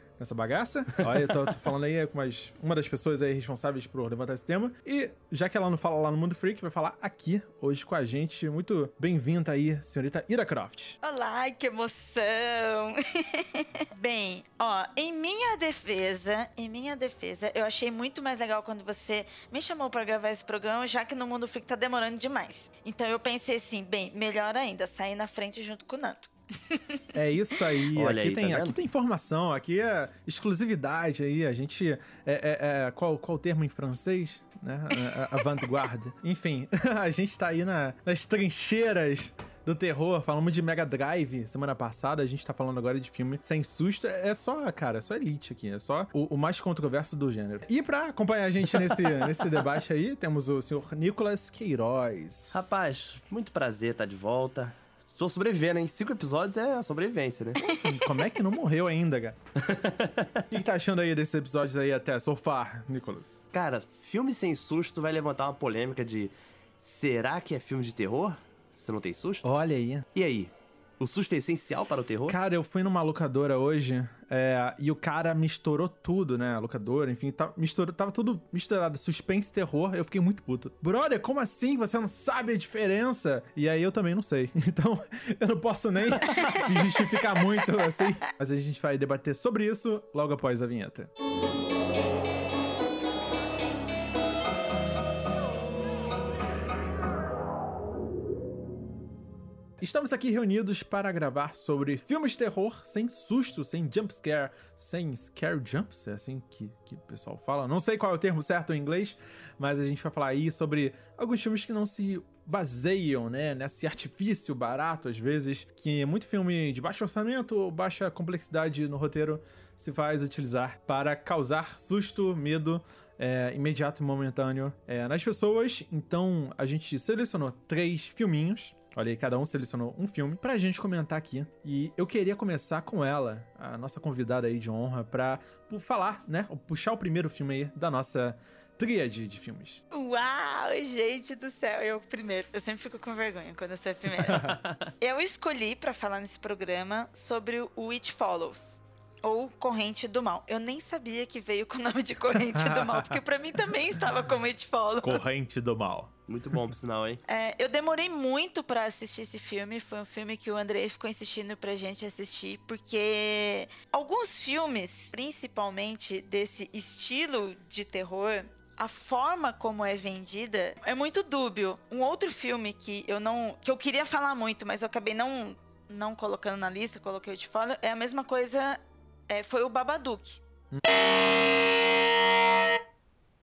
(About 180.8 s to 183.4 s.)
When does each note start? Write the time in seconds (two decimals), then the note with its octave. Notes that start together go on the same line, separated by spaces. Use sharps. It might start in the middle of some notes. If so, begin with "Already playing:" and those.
180.85 A#4 E5